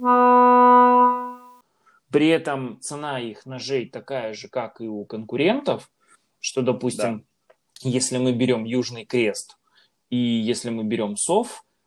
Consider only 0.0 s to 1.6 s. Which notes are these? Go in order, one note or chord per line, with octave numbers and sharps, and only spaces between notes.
B3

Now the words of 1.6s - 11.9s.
При этом цена их ножей такая же, как и у конкурентов, что, допустим, да. если мы берем Южный Крест и если мы берем СОВ,